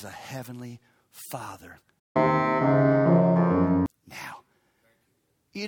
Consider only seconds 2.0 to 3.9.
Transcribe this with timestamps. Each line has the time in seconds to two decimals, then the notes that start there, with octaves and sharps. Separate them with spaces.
2.15 D#2 C3
2.61 G#2 C#3
3.05 F#2 F3
3.35 F2
3.50 F#2